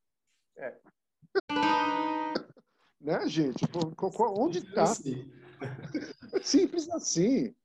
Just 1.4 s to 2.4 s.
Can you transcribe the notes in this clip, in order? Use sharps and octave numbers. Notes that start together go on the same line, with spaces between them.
D4
B4
D#4
D#5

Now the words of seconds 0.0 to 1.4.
É.